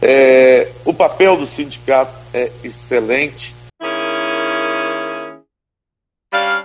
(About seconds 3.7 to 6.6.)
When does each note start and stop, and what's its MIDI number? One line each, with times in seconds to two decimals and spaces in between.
3.82 5.35 51
3.82 5.35 58
3.82 5.35 61
3.82 5.35 64
3.82 5.35 68
6.33 6.57 55
6.33 6.57 61
6.33 6.57 62
6.33 6.57 77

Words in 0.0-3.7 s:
É, o papel do sindicato é excelente,